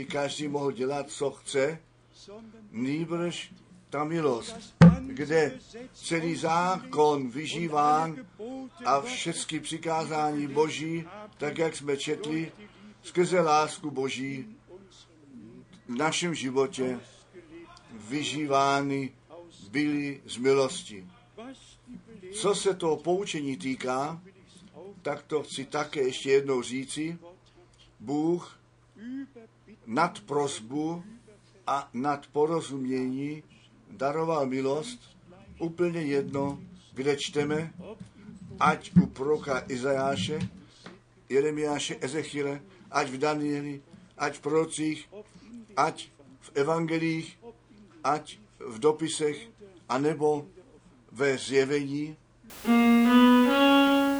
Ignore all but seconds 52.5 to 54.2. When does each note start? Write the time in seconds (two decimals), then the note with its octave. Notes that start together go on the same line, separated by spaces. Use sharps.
52.65 A#3
53.08 B3
53.48 C#4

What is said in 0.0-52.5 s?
každý mohl dělat, co chce, nýbrž ta milost, kde celý zákon vyžíván a všechny přikázání Boží, tak jak jsme četli, skrze lásku Boží v našem životě vyžívány byly z milosti. Co se toho poučení týká, tak to chci také ještě jednou říci. Bůh nad prosbu a nad porozumění daroval milost úplně jedno, kde čteme, ať u proka Izajáše, Jeremiáše, Ezechiele, ať v Danieli, ať v prorocích, ať v evangelích, ať v dopisech, anebo ve zjevení,